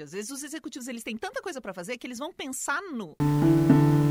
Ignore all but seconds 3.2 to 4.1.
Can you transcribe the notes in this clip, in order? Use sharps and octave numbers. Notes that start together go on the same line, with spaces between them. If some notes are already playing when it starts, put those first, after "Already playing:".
Already playing: D3
E3
D3